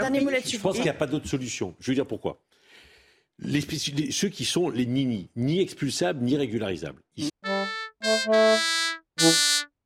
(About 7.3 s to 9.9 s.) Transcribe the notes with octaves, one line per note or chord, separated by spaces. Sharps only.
G3 A4
A3 C5
A3
E4
E3 D4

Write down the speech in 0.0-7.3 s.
je pense qu'il n'y a pas d'autre solution. Je veux dire pourquoi. Les, ceux qui sont les nini, ni expulsables ni régularisables, ils mmh.